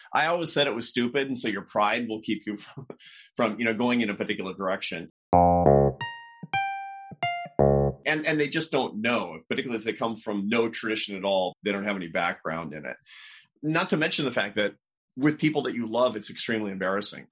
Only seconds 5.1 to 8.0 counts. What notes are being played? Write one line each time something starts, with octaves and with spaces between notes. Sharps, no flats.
F2
C#2
A#5
G5
F5
C#2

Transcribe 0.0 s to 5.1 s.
I always said it was stupid. And so your pride will keep you from, from, you know, going in a particular direction.